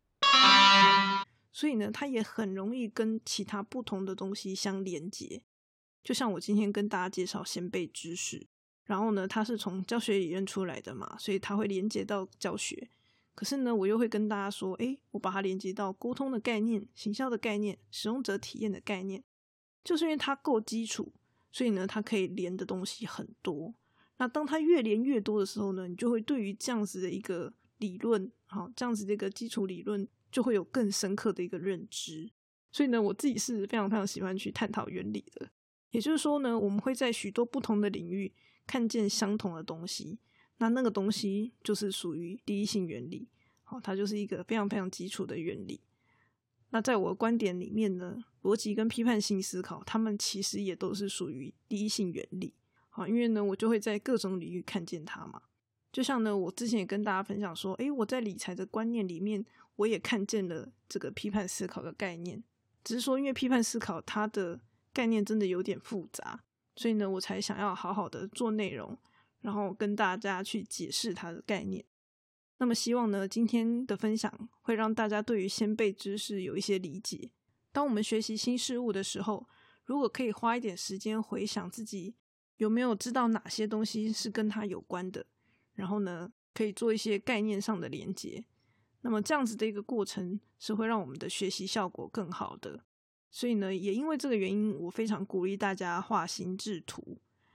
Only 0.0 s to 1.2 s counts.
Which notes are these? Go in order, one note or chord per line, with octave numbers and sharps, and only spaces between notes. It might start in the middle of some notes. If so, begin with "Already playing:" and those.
C#5
C4
G3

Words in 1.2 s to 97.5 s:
所以呢，它也很容易跟其他不同的东西相连接。就像我今天跟大家介绍先辈知识，然后呢，它是从教学理论出来的嘛，所以它会连接到教学。可是呢，我又会跟大家说，诶，我把它连接到沟通的概念、行销的概念、使用者体验的概念，就是因为它够基础，所以呢，它可以连的东西很多。那当它越连越多的时候呢，你就会对于这样子的一个理论，好，这样子的一个基础理论，就会有更深刻的一个认知。所以呢，我自己是非常非常喜欢去探讨原理的。也就是说呢，我们会在许多不同的领域看见相同的东西。那那个东西就是属于第一性原理，好，它就是一个非常非常基础的原理。那在我的观点里面呢，逻辑跟批判性思考，他们其实也都是属于第一性原理。好，因为呢，我就会在各种领域看见它嘛。就像呢，我之前也跟大家分享说，诶，我在理财的观念里面，我也看见了这个批判思考的概念。只是说，因为批判思考它的概念真的有点复杂，所以呢，我才想要好好的做内容。然后跟大家去解释它的概念。那么希望呢，今天的分享会让大家对于先辈知识有一些理解。当我们学习新事物的时候，如果可以花一点时间回想自己有没有知道哪些东西是跟它有关的，然后呢，可以做一些概念上的连接。那么这样子的一个过程是会让我们的学习效果更好的。所以呢，也因为这个原因，我非常鼓励大家画心智图。